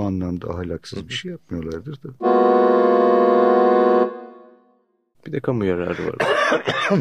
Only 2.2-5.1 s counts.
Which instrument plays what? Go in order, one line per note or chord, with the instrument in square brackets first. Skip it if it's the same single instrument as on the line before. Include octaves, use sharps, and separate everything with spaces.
[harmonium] G#3 A#3 B3 F4 F#4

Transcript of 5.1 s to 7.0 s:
Bir de kamu yararı var.